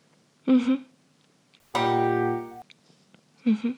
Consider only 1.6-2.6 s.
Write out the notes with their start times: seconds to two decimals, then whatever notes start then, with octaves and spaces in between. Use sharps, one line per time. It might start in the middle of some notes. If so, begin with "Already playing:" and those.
1.75 A#2 G3 A#3 D#4 G4 F#5